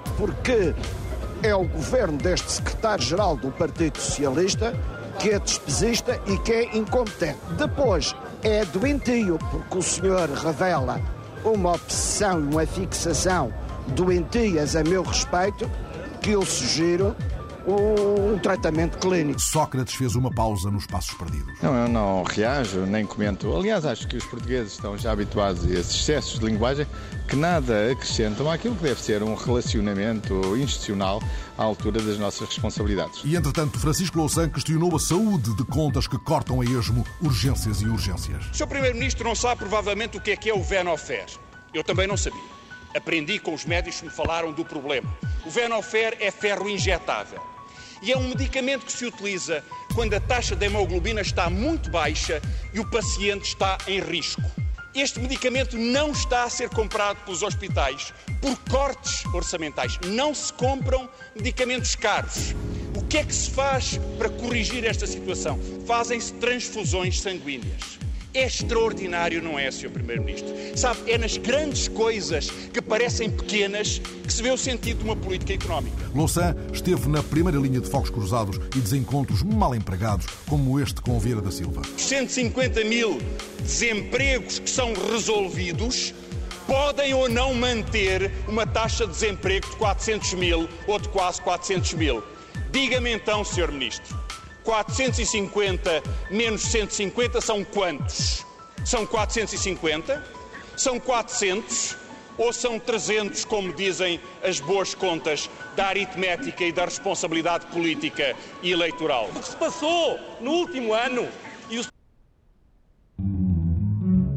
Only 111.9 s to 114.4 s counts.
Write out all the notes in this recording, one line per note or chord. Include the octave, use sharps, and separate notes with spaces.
G2
F#2
E2
E2
G#2
F#3
C#2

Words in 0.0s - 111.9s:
porque é o governo deste secretário-geral do Partido Socialista que é despesista e que é incompetente. Depois, é doentio, porque o senhor revela uma obsessão e uma fixação doentias a meu respeito, que eu sugiro um tratamento clínico. Sócrates fez uma pausa nos passos perdidos. Não, eu não reajo, nem comento. Aliás, acho que os portugueses estão já habituados a esses excessos de linguagem que nada acrescentam àquilo que deve ser um relacionamento institucional à altura das nossas responsabilidades. E, entretanto, Francisco Louçã questionou a saúde de contas que cortam a esmo urgências e urgências. O Sr. Primeiro-Ministro não sabe provavelmente o que é que é o Venofer. Eu também não sabia. Aprendi com os médicos que me falaram do problema. O Venofer é ferro injetável e é um medicamento que se utiliza quando a taxa de hemoglobina está muito baixa e o paciente está em risco. Este medicamento não está a ser comprado pelos hospitais por cortes orçamentais. Não se compram medicamentos caros. O que é que se faz para corrigir esta situação? Fazem-se transfusões sanguíneas. É extraordinário, não é, Sr. Primeiro-Ministro? Sabe, é nas grandes coisas que parecem pequenas que se vê o sentido de uma política económica. Louçã esteve na primeira linha de focos cruzados e desencontros mal empregados, como este com Vieira da Silva. 150 mil desempregos que são resolvidos podem ou não manter uma taxa de desemprego de 400 mil ou de quase 400 mil. Diga-me então, Sr. Ministro, 450 menos 150 são quantos? São 450? São 400? Ou são 300, como dizem as boas contas da aritmética e da responsabilidade política e eleitoral? O que se passou no último ano e o Sr.